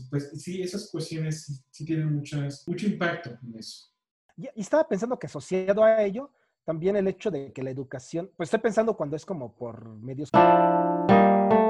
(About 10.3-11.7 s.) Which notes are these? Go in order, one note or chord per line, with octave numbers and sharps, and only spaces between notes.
F3 D4 E4
G3 A#3 D#5
A3